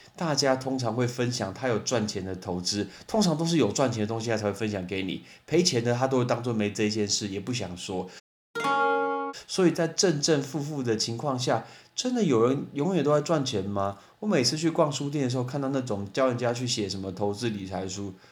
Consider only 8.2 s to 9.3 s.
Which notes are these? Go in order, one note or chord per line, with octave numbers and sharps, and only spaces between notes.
C#4 A#4 F5